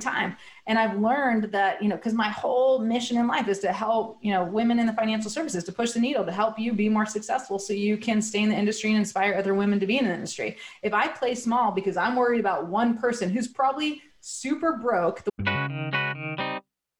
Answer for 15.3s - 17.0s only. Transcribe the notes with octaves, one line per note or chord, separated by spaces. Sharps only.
G2
G#3 C#4 F#4 B4
C#3
D#3
G#3 C#4 F#4 B4
D#3
G3 C4 D#4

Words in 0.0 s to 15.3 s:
time. And I've learned that, you know, because my whole mission in life is to help, you know, women in the financial services to push the needle, to help you be more successful so you can stay in the industry and inspire other women to be in the industry. If I play small because I'm worried about one person who's probably super broke, the